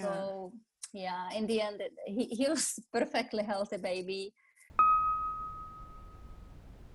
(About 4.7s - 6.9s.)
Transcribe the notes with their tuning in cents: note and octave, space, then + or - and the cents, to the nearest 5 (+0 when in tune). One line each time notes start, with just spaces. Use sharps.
D#6 +25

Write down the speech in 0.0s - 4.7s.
so yeah in the end he, he was perfectly healthy baby